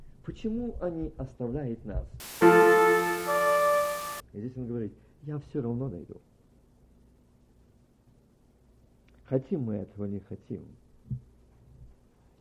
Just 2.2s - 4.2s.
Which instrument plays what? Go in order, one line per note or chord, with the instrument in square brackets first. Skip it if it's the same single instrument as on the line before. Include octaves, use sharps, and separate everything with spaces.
[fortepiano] F3 [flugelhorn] A4
[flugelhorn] D5